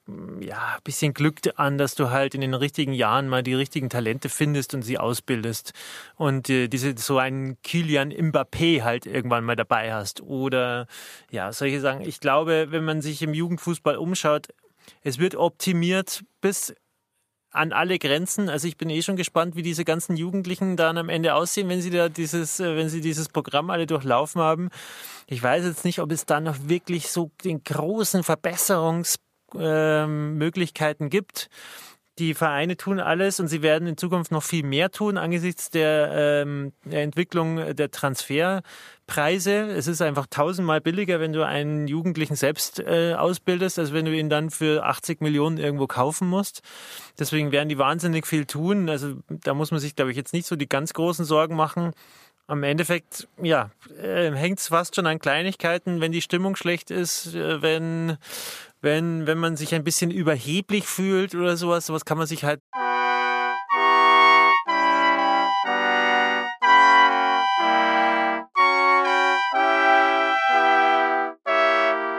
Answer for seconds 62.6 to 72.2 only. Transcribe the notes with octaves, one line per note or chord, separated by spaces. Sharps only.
B3 F#4 G5 B5
B3 E4 G4 A#5 C#6
G3 C#4 E4 G5 B5
G5 B5
G3 B3 D4 F#4 F#5 A#5
A#3 C#4 F#4 G5 B5
G5 B5
G3 A#3 E4 G4
C#4 F#4 A#5 C#6
G5 B5
C#4 E4 G4 E5 G5
B3 E4 G4
A#3 E4 G4 C#5 E5